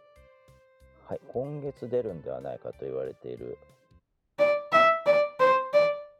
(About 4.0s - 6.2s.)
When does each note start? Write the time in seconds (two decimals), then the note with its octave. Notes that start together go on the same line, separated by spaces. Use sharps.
4.39 D5
4.72 E5
5.06 D5
5.40 C5
5.73 D5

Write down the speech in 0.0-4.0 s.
はい、今月出るんではないかと言われている